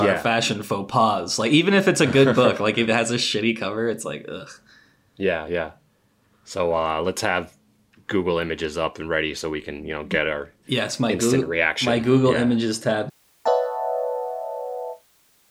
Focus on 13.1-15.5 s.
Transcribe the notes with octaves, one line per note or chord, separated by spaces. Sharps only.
B4 C#5 D#5 E5 F#5 A5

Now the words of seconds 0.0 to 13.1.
are Yeah. fashion faux pas like even if it's a good book like if it has a shitty cover it's like ugh yeah, yeah. So uh, let's have Google Images up and ready so we can you know get our yes my Instant Google reaction. my Google Yeah. Images tab